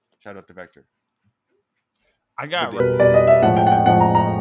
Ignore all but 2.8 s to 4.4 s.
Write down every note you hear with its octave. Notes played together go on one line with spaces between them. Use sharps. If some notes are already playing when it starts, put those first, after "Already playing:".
Already playing: B2 G3 A#4 B4
B2 G3 D5
D#5
E5
A2 F3 G#3 F#5
G5
F#5
G5
A2 F3 G#3 F#5
A#5
A#5